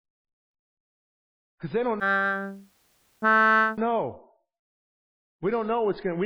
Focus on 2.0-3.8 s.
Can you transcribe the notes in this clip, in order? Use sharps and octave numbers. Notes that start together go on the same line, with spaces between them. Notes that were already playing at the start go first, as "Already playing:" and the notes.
Already playing: G3
A3